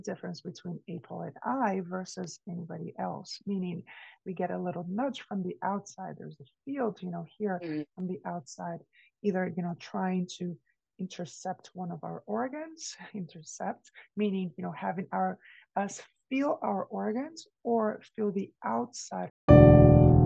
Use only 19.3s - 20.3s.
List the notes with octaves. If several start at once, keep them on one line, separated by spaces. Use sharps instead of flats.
E1 D2 D3 D5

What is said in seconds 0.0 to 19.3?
difference between April and I versus anybody else, meaning we get a little nudge from the outside. There's a field, you know, here mm-hmm. from the outside, either, you know, trying to intercept one of our organs, intercept, meaning, you know, having our us feel our organs or feel the outside